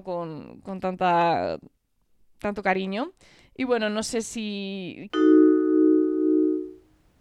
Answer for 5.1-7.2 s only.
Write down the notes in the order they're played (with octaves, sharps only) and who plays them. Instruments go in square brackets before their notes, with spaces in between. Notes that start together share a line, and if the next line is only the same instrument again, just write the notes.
[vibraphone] D#4 F#4 A4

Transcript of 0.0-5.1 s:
con, con tanta, tanto cariño. Y bueno, no sé si.